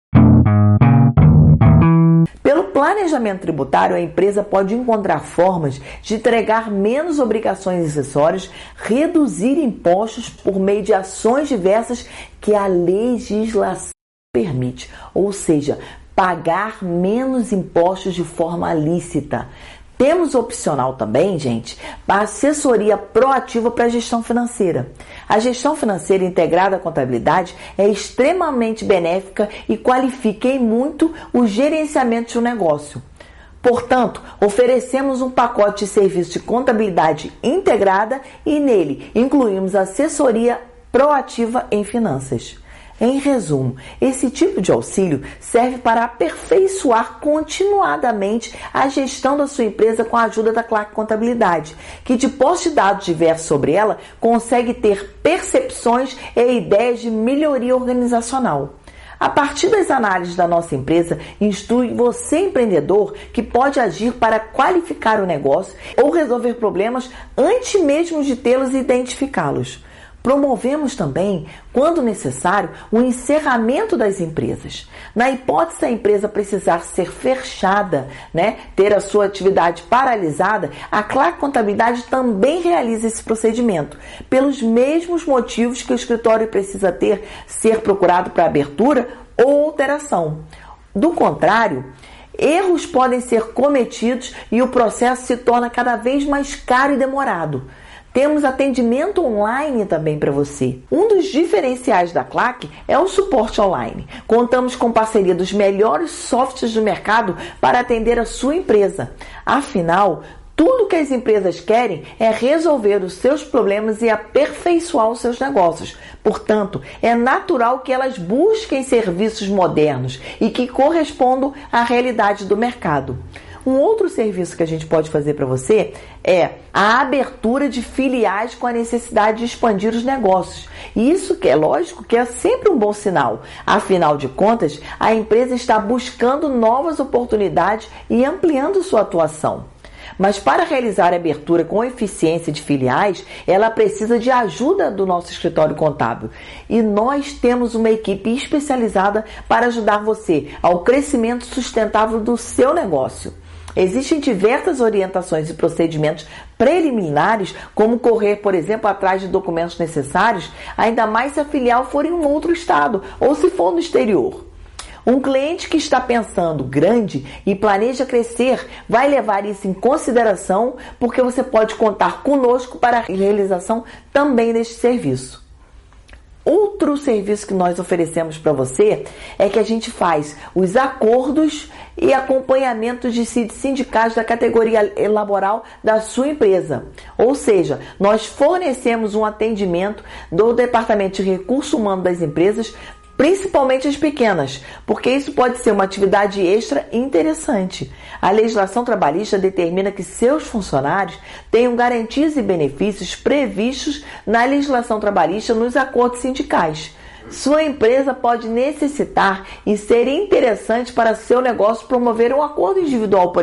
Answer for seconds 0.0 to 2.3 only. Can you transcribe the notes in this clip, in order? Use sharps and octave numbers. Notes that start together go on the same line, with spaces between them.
F2 B2 A3 D4
G#2
A#2 C#3
G1 D#2
D#2 A2
E3